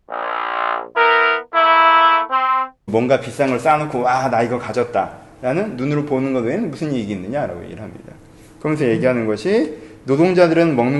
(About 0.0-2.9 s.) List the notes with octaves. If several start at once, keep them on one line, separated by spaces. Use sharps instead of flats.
A#1
B3 E4 A#4
A3 A#3 E4
C4